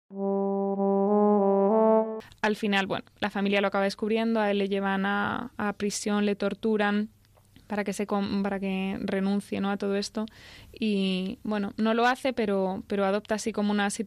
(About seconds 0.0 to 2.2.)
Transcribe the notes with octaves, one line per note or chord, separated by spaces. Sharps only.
G3
G3
G#3
G3
A3